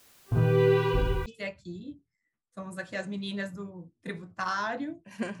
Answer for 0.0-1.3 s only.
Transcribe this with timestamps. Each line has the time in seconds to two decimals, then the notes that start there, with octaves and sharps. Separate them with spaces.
0.32 A#2 D#3 G4 B4
0.94 D#1 G#1